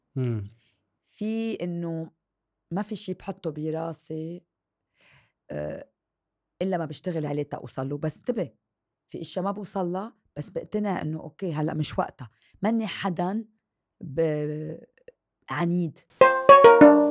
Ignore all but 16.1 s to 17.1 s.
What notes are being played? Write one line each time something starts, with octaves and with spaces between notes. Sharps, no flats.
C5
C#5
A#4
D4